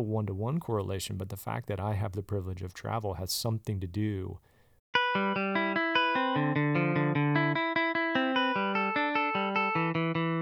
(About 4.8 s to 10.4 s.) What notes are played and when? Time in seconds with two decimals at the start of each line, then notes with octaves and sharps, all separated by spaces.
4.95 B4
5.15 G3
5.36 G3
5.55 E4
5.76 E4
5.95 B4
6.15 C4
6.36 D3
6.56 D3
6.75 F3
6.96 D3
7.15 D3
7.36 E4
7.55 E4
7.76 E4
7.95 E4
8.15 C4
8.36 B4
8.56 G3
8.75 A4
8.96 D4
9.15 A4
9.35 G3
9.56 A4
9.75 E3
9.95 E3
10.15 E3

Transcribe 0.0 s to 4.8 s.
one to one correlation, but the fact that I have the privilege of travel has something to do